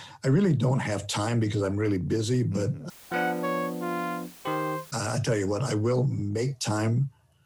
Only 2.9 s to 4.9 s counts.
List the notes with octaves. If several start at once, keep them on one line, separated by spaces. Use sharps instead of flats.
F3 B3 D4 F#5
C#5
F4
D#3 G4 C5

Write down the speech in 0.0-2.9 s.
I really don't have time because I'm really busy. But Mm-hmm.